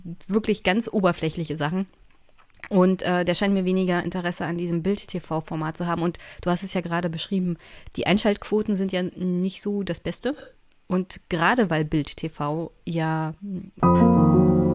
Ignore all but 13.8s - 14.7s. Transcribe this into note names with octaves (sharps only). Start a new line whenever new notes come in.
F2 B5 D#6
A#3
D#3
F#3